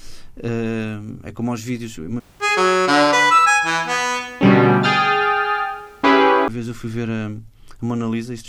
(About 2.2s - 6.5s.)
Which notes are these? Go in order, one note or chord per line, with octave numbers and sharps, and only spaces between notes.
G#4
F#3
D3
B4
E6
G#5
E3
B3
B2 D3 G3 A3 C#4
G#4 G5 D#6 F6 A6
C#4 E4 G4 G#4 B4